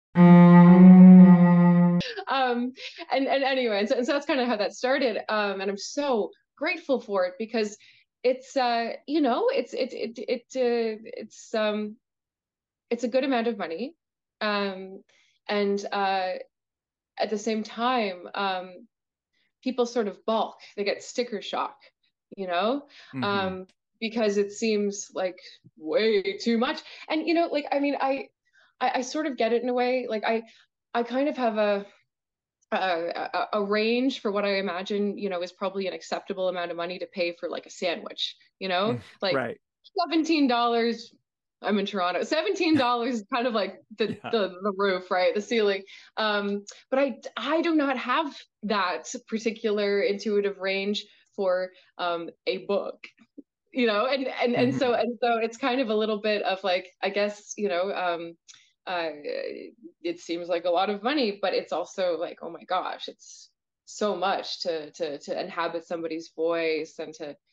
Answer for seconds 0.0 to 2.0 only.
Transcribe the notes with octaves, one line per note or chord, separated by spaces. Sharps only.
F3
F#3
F3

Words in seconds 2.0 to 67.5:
Um, and, and anyway, and so, and so that's kind of how that started. Um, and I'm so grateful for it because it's, uh, you know, it's, it, it, it, uh, it's, um, it's a good amount of money. Um, and, uh, at the same time, um, people sort of balk, they get sticker shock, you know? Mm-hmm. Um, because it seems like way too much. And, you know, like, I mean, I, I, I sort of get it in a way. Like I, I kind of have a, a, a, range for what I imagine, you know, is probably an acceptable amount of money to pay for like a sandwich, you know, mm, like right. $17. I'm in Toronto. $17 is kind of like the, yeah. the, the roof, right? The ceiling. Um, but I, I do not have that particular intuitive range for um, a book, you know, and, and, and so, mm-hmm. and so it's kind of a little bit of like, I guess, you know, um, uh, it seems like a lot of money, but it's also like, oh my gosh, it's so much to to to inhabit somebody's voice and to